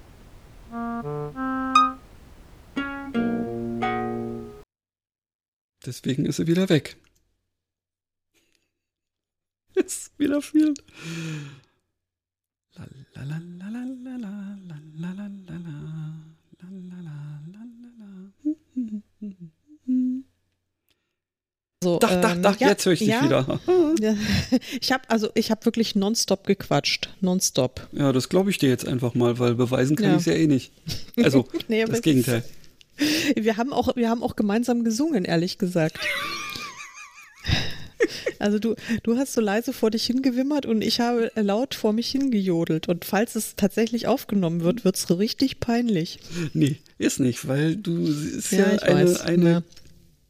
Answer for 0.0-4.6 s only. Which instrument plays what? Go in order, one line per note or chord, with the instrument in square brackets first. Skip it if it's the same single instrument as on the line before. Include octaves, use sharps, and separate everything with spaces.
[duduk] A#3
D3
C4
[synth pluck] D#6
[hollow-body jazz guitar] C#4
[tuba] B1 [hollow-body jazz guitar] A#3
[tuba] A#2
[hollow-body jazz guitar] G#4 F#5